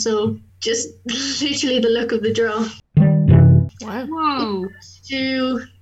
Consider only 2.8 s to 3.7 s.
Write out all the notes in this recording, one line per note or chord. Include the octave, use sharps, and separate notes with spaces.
D#3 G3
F#2 C3 E3